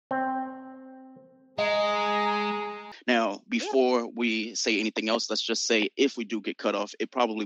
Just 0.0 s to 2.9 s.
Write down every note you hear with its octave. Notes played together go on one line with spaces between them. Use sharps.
C4
G#3 G#4 D#5 A#5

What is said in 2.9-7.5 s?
Now, before yeah. we say anything else, let's just say if we do get cut off, it probably